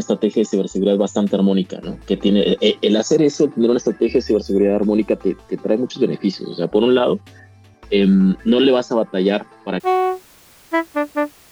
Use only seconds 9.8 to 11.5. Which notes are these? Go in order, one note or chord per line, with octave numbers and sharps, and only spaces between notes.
F#4
E4
D4
D4